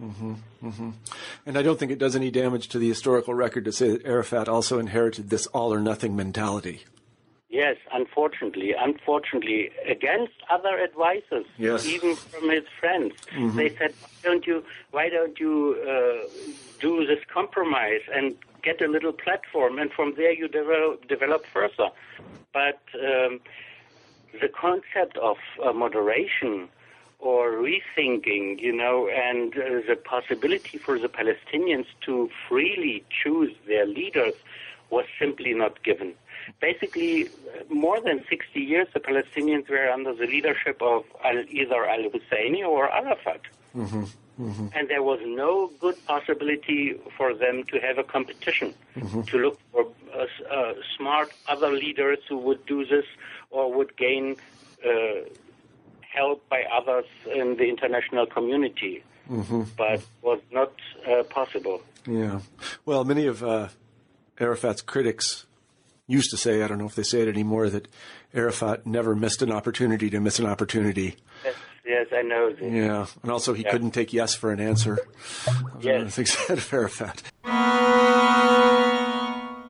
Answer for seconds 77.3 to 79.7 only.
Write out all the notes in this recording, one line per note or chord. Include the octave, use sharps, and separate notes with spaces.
A#3 B3 B4 D#5 C#6 F6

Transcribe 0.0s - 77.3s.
Mm-hmm, mm-hmm. And I don't think it does any damage to the historical record to say that Arafat also inherited this all or nothing mentality. Yes, unfortunately, unfortunately, against other advisors, yes. even from his friends, mm-hmm. they said, "Why don't you? Why don't you uh, do this compromise and get a little platform, and from there you develop develop further?" But um, the concept of uh, moderation or rethinking, you know, and uh, the possibility for the Palestinians to freely choose their leaders was simply not given. Basically, more than 60 years, the Palestinians were under the leadership of either al Husseini or Arafat. Mm-hmm. Mm-hmm. And there was no good possibility for them to have a competition, mm-hmm. to look for uh, uh, smart other leaders who would do this or would gain uh, help by others in the international community. Mm-hmm. But was not uh, possible. Yeah. Well, many of uh, Arafat's critics used to say, I don't know if they say it anymore, that Arafat never missed an opportunity to miss an opportunity. Yes, yes I know. Yeah, and also he yeah. couldn't take yes for an answer. Yes. Things said of Arafat.